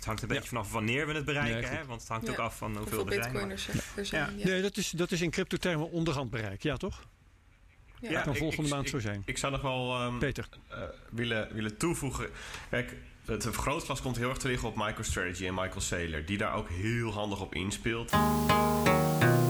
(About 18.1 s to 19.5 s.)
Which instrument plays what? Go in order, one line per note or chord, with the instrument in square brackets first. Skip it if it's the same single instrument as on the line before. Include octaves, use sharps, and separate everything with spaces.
[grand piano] D#2 [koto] G#3
[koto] G#3 [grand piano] A#3
[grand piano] D#3 [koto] F#3
[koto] B2 [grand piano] F4